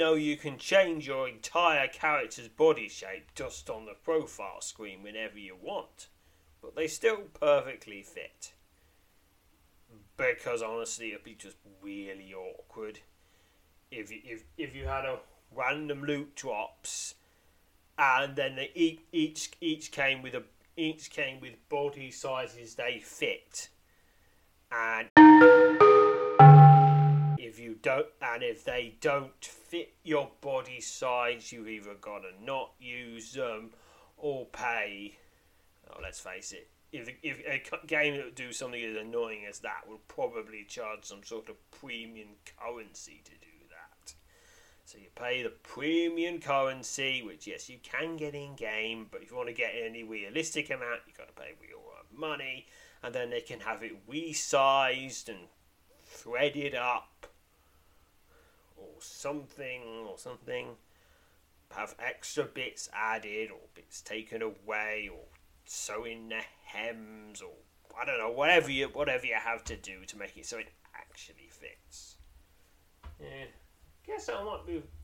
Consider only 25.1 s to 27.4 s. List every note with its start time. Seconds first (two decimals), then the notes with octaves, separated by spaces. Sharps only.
25.17 D#4
25.41 B4
25.81 G#4
26.39 D3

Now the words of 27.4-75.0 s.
if you don't and if they don't fit your body size, you've either gotta not use them or pay. Oh, let's face it. If, if a game that would do something as annoying as that would probably charge some sort of premium currency to do that. so you pay the premium currency, which yes, you can get in game, but if you want to get any realistic amount, you've got to pay real money, and then they can have it resized and threaded up, or something, or something. Have extra bits added, or bits taken away, or sew in the hems, or I don't know, whatever you whatever you have to do to make it so it actually fits. Yeah guess that might be